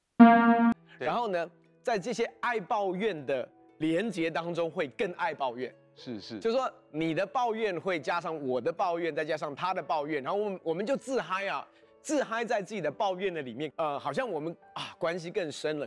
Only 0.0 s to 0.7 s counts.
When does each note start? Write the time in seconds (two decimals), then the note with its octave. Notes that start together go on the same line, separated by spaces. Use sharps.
0.20 A#3